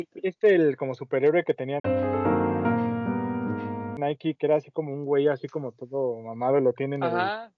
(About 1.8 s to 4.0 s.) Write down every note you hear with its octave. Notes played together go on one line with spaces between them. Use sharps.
G2 C4 C5
G#4
A4
D#3 F#3 A#3 A#4
A#2 A#3 A#4
G3 B3
G#2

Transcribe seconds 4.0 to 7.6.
Nike, que era así como un güey, así como todo mamado, lo tienen el... Ajá,